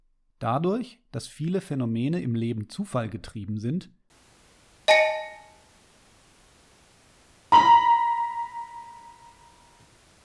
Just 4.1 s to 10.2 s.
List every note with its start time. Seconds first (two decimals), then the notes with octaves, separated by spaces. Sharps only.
4.88 D#5 G#5 A5 A#6 C#7
7.52 A#5 B5 F#7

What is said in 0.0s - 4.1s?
Dadurch, dass viele Phänomene im Leben zufallgetrieben sind,